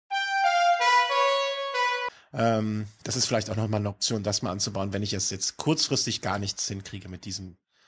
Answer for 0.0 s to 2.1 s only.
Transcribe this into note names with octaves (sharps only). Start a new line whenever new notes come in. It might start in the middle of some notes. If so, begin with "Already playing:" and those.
G5
F5
B4
C#5
B4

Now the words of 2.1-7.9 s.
Ähm, das ist vielleicht auch nochmal eine Option, das mal anzubauen, wenn ich es jetzt kurzfristig gar nichts hinkriege mit diesem